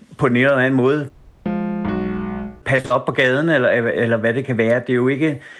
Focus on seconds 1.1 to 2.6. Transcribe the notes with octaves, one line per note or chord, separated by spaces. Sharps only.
F3 G#3
B1 F#4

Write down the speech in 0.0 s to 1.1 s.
på en eller anden måde.